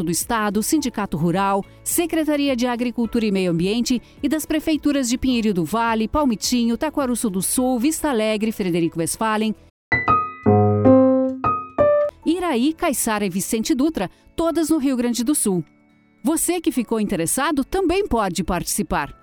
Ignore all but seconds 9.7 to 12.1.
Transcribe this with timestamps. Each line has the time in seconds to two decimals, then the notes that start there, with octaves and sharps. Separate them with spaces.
9.92 B6
10.08 D#6
10.46 G#2
10.85 C4
11.44 D#6
11.78 D5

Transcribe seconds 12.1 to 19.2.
Iraí, Caiçara e Vicente Dutra, todas no Rio Grande do Sul. Você que ficou interessado também pode participar.